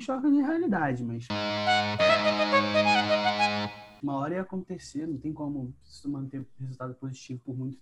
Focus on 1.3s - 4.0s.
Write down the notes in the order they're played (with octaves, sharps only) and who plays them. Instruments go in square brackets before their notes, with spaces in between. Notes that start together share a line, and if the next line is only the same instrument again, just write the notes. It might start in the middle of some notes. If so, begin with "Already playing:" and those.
Already playing: [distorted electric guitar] G#2
[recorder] F#5
[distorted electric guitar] F#2 [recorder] D#5
[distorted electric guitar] G#2 [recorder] E5
[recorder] D#5
D#5
C#5
D#5
G#5
F#5
D#5
F#5
G#5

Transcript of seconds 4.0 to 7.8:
uma hora ia acontecer. Não tem como manter resultado positivo por muito